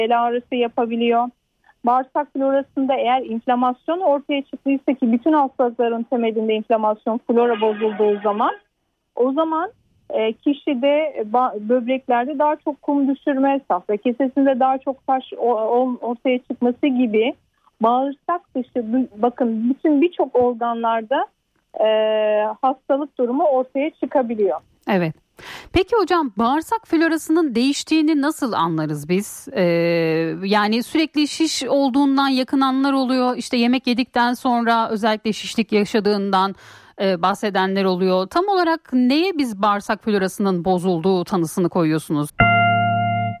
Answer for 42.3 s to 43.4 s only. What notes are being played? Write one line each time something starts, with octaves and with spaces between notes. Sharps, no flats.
A2 F#3 A3 C#4 F5